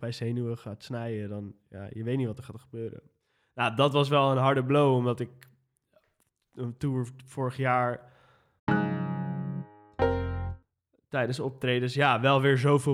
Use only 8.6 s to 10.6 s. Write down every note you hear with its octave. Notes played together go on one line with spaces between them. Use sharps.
G#2 C#3 F3 F#3 F#6
F1 C4 A#4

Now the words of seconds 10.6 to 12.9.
tijdens optredens, ja, wel weer zoveel